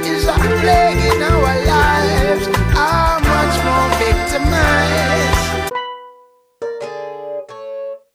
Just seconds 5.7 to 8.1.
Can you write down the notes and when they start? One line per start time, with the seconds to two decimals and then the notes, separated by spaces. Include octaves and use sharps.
5.71 B4 B5
6.62 A#4 D5
6.81 D3 G#4 D5
7.49 A3 C#5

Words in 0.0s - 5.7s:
is a plague in our lives. How much more victimized